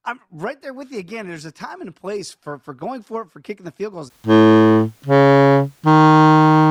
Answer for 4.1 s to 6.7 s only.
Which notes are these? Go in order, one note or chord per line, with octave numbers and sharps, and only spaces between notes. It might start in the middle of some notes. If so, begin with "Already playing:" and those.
A2
C#3
D#3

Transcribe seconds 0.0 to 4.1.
I'm right there with you again. There's a time and a place for, for going for it, for kicking the field goals.